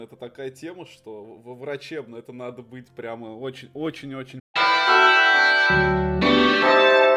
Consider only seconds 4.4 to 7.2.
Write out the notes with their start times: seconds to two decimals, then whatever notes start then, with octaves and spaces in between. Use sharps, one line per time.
4.56 E4 B4 D5 F5 G5
4.87 F#4 A4 E5
5.33 D4
5.70 D2 F#3
6.22 A3 B3 D4 G4 C#6
6.63 G3 D#4 C5 E5 A5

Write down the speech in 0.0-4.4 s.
это такая тема, что во врачебно это надо быть прямо очень-очень-очень